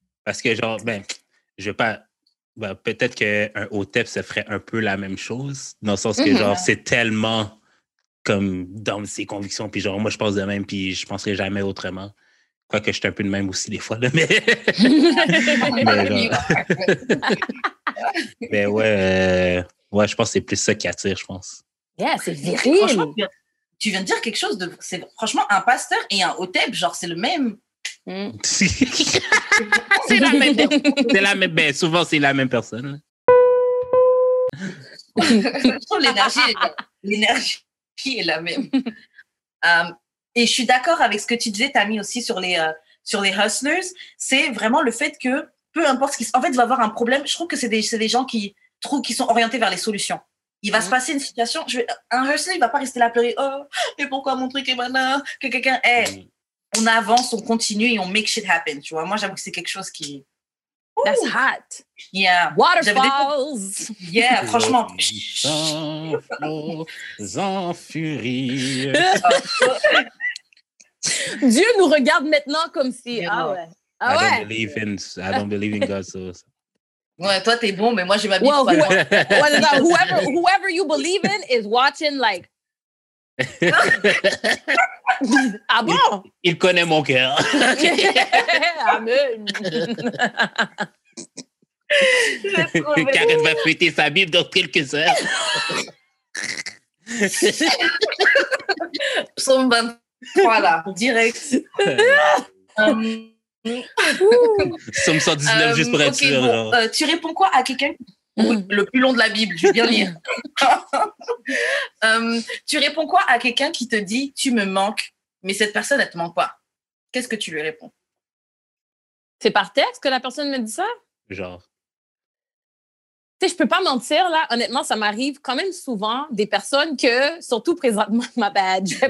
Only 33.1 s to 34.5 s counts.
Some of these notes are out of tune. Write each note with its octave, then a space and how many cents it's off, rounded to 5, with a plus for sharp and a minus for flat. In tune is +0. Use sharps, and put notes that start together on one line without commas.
B4 +10
B4 +45